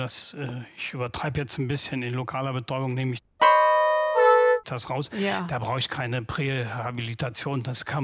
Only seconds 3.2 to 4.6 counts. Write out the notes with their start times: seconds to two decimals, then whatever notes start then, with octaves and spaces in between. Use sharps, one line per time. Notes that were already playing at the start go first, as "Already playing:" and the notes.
3.42 C5 C#5 D#5 B5
4.16 A4 B4